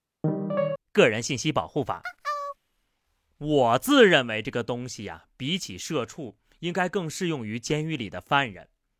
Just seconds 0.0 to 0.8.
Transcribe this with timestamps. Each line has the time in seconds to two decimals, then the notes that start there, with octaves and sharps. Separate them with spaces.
0.24 D#3 G3
0.50 D5
0.57 C#5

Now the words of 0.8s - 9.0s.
个人信息保护法，我自认为这个东西呀，比起社畜，应该更适用于监狱里的犯人。